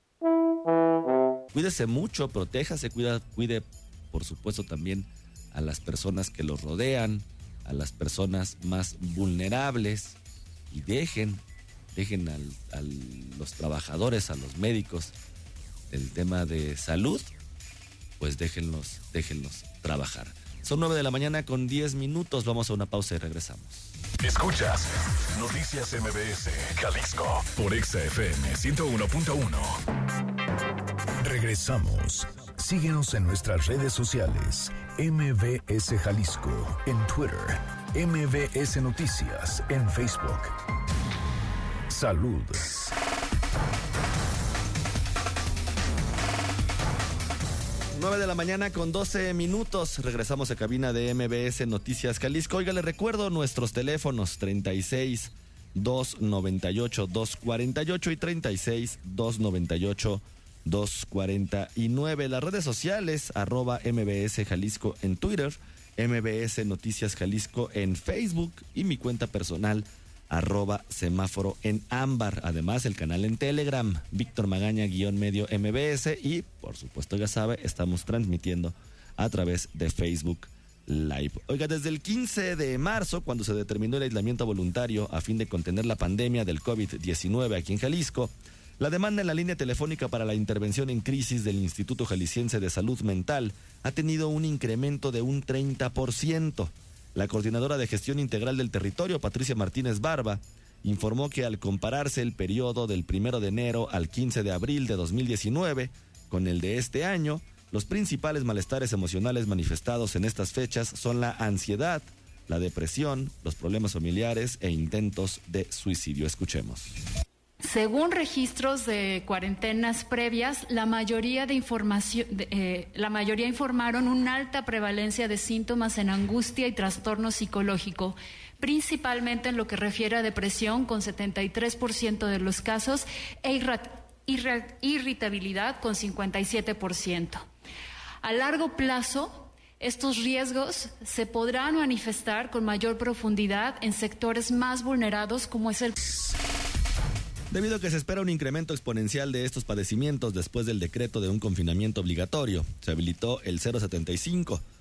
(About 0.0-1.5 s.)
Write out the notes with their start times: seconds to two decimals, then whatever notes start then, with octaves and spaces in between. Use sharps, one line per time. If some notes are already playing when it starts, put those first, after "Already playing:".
0.23 E4
0.66 E3
1.06 C3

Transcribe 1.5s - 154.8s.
Cuídese mucho, protéjase, cuida, cuide por supuesto también a las personas que los rodean, a las personas más vulnerables y dejen dejen a los trabajadores, a los médicos, el tema de salud, pues déjenlos, déjenlos trabajar. Son nueve de la mañana con 10 minutos. Vamos a una pausa y regresamos. Escuchas Noticias MBS, Jalisco, por XFM 101.1. Regresamos. Síguenos en nuestras redes sociales. MBS Jalisco en Twitter. MBS Noticias en Facebook. Salud. 9 de la mañana con 12 minutos. Regresamos a cabina de MBS Noticias Jalisco. Oiga, le recuerdo nuestros teléfonos 36 298 248 y 36 298 249. Las redes sociales, arroba MBS Jalisco en Twitter, MBS Noticias Jalisco en Facebook y mi cuenta personal arroba semáforo en ámbar. Además, el canal en Telegram, Víctor Magaña guion medio MBS y, por supuesto, ya sabe, estamos transmitiendo a través de Facebook Live. Oiga, desde el 15 de marzo, cuando se determinó el aislamiento voluntario a fin de contener la pandemia del COVID-19 aquí en Jalisco, la demanda en la línea telefónica para la intervención en crisis del Instituto Jalisciense de Salud Mental ha tenido un incremento de un 30%. La coordinadora de gestión integral del territorio, Patricia Martínez Barba, informó que al compararse el periodo del 1 de enero al 15 de abril de 2019 con el de este año, los principales malestares emocionales manifestados en estas fechas son la ansiedad, la depresión, los problemas familiares e intentos de suicidio. Escuchemos. Según registros de cuarentenas previas, eh, la mayoría informaron una alta prevalencia de síntomas en angustia y trastorno psicológico, principalmente en lo que refiere a depresión, con 73% de los casos, e irritabilidad, con 57%. A largo plazo, estos riesgos se podrán manifestar con mayor profundidad en sectores más vulnerados, como es el Debido a que se espera un incremento exponencial de estos padecimientos después del decreto de un confinamiento obligatorio, se habilitó el 075,